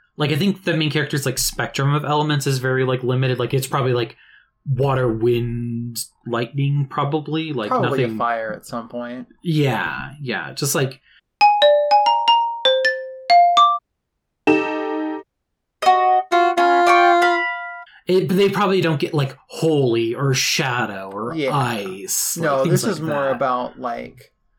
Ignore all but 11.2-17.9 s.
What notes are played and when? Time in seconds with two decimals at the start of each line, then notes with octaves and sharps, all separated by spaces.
11.41 G#5
11.62 D5
11.91 G#5
12.06 A#5
12.28 A#5
12.65 C5
12.85 A6
13.30 F5
13.57 D6
14.47 D#4 G4 A4 E7
15.82 F#4 D#5
16.32 F4 F#4
16.58 C#4 F4 B5
16.87 D5 G5 C#6
17.22 F5 B5